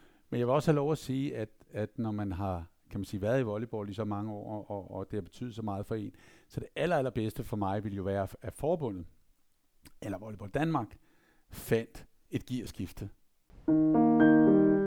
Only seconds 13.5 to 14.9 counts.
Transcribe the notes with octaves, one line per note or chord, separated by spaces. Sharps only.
D#3
A#3
D#3 G6
G3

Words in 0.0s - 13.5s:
Men jeg vil også have lov at sige, at, at når man har kan man sige, været i volleyball i så mange år, og, og det har betydet så meget for en. Så det aller, allerbedste for mig ville jo være, at forbundet, eller Volleyball Danmark, fandt et gearskifte.